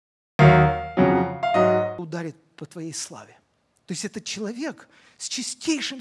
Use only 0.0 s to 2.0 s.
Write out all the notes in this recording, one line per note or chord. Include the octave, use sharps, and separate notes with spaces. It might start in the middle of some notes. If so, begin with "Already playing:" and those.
D#2 D#3 F#3 F5
F2 C#3 F#3
F5
G#2 F#3 D#5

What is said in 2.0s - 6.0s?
ударит по твоей славе? То есть этот человек с чистейшим